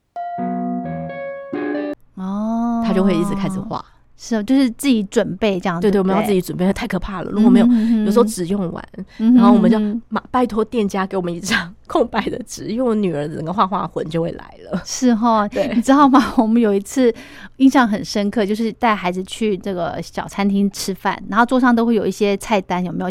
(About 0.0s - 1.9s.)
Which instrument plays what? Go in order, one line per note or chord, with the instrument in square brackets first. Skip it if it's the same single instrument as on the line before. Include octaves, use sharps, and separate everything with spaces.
[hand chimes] F5
[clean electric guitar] F#3 B3
E2 C#5
C#5
[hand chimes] D4 [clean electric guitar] F4 F#4 G#4
[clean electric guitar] G4 D5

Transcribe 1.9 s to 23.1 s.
哦，他就会一直开始画。是，就是自己准备这样子。对对，我们要自己准备，太可怕了。如果没有，有时候纸用完，然后我们就马拜托店家给我们一张 空白的纸，因为我女儿整个画画魂就会来了。是哈，对，你知道吗？我们有一次印象很深刻，就是带孩子去这个小餐厅吃饭，然后桌上都会有一些菜单，有没有？